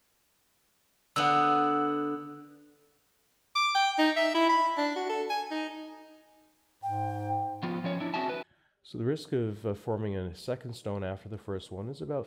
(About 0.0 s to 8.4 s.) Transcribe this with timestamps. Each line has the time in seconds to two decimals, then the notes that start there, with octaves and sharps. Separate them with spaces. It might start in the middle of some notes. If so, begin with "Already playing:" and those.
1.16 D3 B3 F#5 E6
3.56 D6
3.75 G5
3.99 D#4
4.17 E5
4.34 E4
4.49 B5
4.78 D4
4.96 F#4
5.09 A4
5.30 G#5
5.51 D#4
6.83 G#2 G5
7.63 F3 B3 F4
7.84 F3 C#4 C#5
8.00 D4 E4
8.14 C4 F#4 G#4 E5 A5
8.29 B4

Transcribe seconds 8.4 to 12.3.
So the risk of uh, forming a second stone after the first one is about